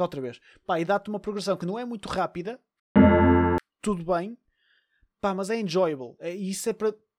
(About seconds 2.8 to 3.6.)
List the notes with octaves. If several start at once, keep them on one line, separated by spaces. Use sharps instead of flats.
F2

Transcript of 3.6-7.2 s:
tudo bem, pá, mas é enjoyable. É- E isso é para.